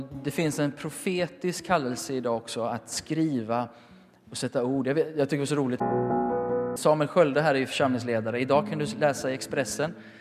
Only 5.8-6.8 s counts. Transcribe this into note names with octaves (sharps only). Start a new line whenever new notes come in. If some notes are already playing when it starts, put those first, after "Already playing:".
Already playing: B1 G#3
B2
B1
B3
B3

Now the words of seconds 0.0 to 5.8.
det finns en profetisk kallelse idag också att skriva och sätta ord. Jag, vet, jag tycker det är så roligt.